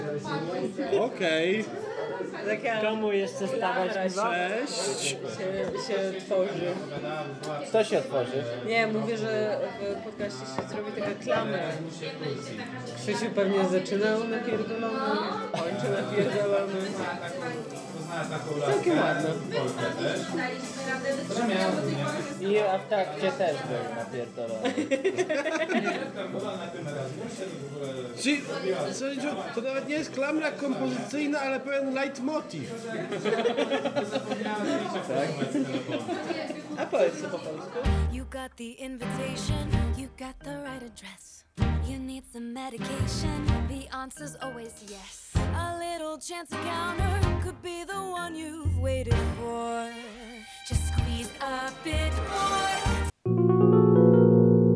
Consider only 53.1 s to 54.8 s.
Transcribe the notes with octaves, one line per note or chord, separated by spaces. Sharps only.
A#2 F3 A#3 F#4
F4
F#4
A#2 F3 A#3 G#4
A4
A#2 F3 A#3 B4
A#4
A#2 F3 A#3